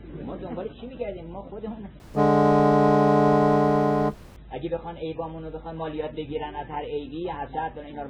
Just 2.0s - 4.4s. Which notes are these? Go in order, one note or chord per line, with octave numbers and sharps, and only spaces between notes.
D3 G#3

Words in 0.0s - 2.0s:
ما دنبال چی میگردیم؟ ما خودمون.